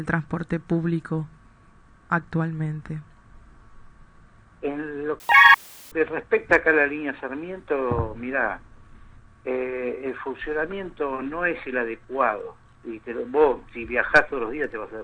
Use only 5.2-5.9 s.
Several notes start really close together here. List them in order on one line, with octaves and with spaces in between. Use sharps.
A#5 G#5 C#6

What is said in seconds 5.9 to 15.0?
que respecta acá a la línea Sarmiento, mira, eh, el funcionamiento no es el adecuado. Y te vos, si viajás todos los días, te vas a dar